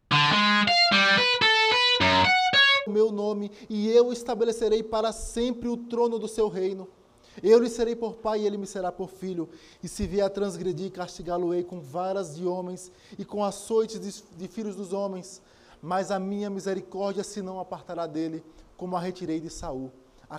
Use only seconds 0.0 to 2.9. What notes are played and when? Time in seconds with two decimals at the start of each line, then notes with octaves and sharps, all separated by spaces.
0.12 D3
0.32 G#3
0.68 F5
0.92 G3
1.18 B4
1.42 A4
1.72 B4
2.01 F#2
2.25 F#5
2.54 C#5